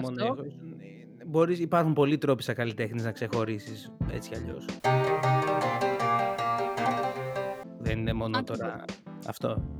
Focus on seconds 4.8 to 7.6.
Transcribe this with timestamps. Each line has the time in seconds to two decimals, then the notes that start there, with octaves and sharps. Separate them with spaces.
4.84 C3 D#4 G4
5.04 D#3 G3
5.23 C3 D#4 G4
5.42 D#3
5.47 G3
5.61 A#2 C4 F4
5.81 G3 C4
6.00 A#2 A#3
6.19 G3
6.38 A#2 A#3
6.58 G3
6.77 A#2 A#3 D#4
6.86 C4
6.91 A#3
6.97 G3
7.03 C4
7.16 C3
7.36 G3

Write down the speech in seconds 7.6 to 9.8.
Δεν είναι μόνο Ακριβώς. τώρα αυτό.